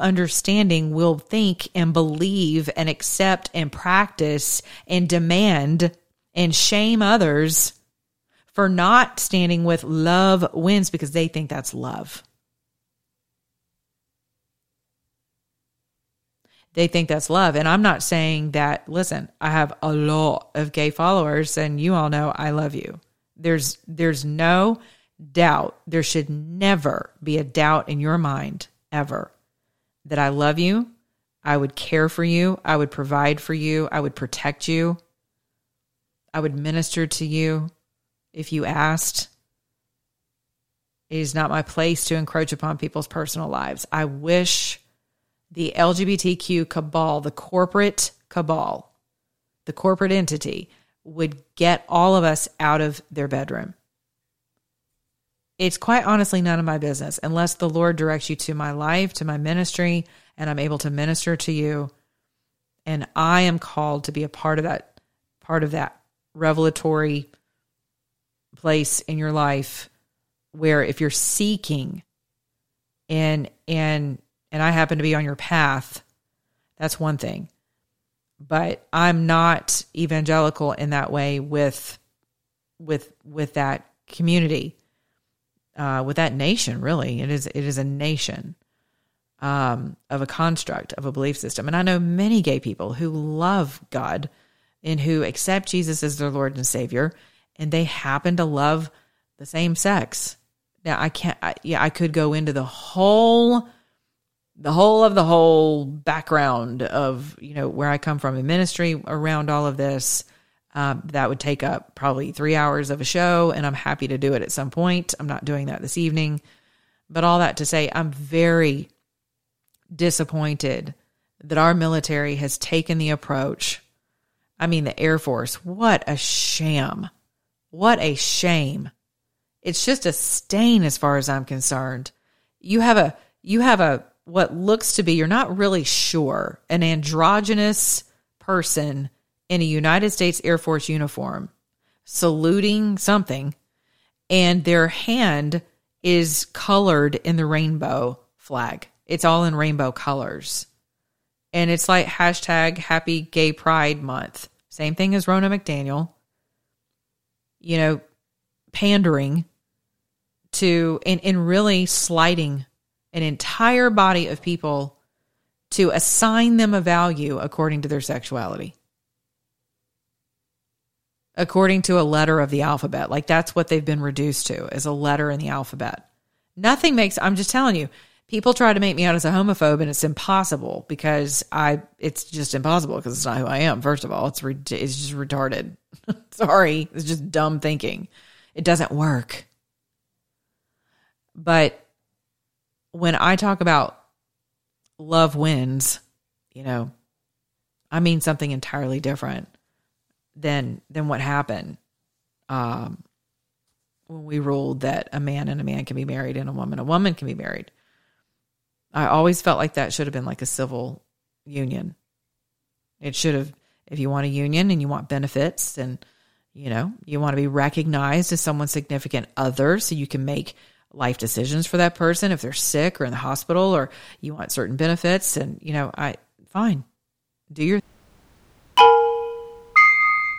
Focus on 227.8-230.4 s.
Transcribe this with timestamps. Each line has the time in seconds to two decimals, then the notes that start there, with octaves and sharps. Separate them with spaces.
228.77 A#4 G#5 B5
229.76 D#6 C7 C#7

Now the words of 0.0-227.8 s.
understanding will think and believe and accept and practice and demand and shame others for not standing with love wins because they think that's love. They think that's love. And I'm not saying that, listen, I have a lot of gay followers and you all know I love you. There's there's no doubt. There should never be a doubt in your mind ever that I love you. I would care for you. I would provide for you. I would protect you. I would minister to you if you asked. It is not my place to encroach upon people's personal lives. I wish the LGBTQ cabal, the corporate cabal, the corporate entity would get all of us out of their bedroom. It's quite honestly none of my business unless the Lord directs you to my life, to my ministry, and I'm able to minister to you. And I am called to be a part of that, part of that revelatory place in your life where if you're seeking and and and I happen to be on your path, that's one thing. But I'm not evangelical in that way with with with that community, uh, with that nation. Really, it is it is a nation um, of a construct of a belief system. And I know many gay people who love God and who accept Jesus as their Lord and Savior, and they happen to love the same sex. Now, I can't. I, yeah, I could go into the whole the whole of the whole background of you know where I come from in ministry around all of this. Um, that would take up probably three hours of a show, and I'm happy to do it at some point. I'm not doing that this evening, but all that to say, I'm very disappointed that our military has taken the approach. I mean, the Air Force, what a sham! What a shame! It's just a stain as far as I'm concerned. You have a you have a what looks to be, you're not really sure, an androgynous person in a United States Air Force uniform saluting something, and their hand is colored in the rainbow flag. It's all in rainbow colors. And it's like hashtag happy gay pride month. Same thing as Ronna McDaniel. You know, pandering to and, and really slighting an entire body of people to assign them a value according to their sexuality. According to a letter of the alphabet. Like that's what they've been reduced to as a letter in the alphabet. Nothing makes, I'm just telling you, people try to make me out as a homophobe and it's impossible because I, it's just impossible because it's not who I am. First of all, it's, it's just retarded. Sorry. It's just dumb thinking. It doesn't work. But when I talk about love wins, you know, I mean something entirely different than than what happened um, when we ruled that a man and a man can be married and a woman a woman can be married. I always felt like that should have been like a civil union. It should have, if you want a union and you want benefits and you know you want to be recognized as someone's significant other, so you can make life decisions for that person if they're sick or in the hospital or you want certain benefits. And you know i fine. Do your